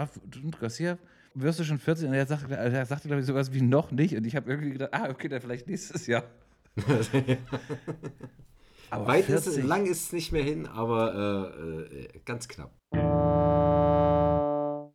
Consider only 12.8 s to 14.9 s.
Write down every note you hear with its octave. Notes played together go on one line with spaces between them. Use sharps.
E2 A2 D3 D#3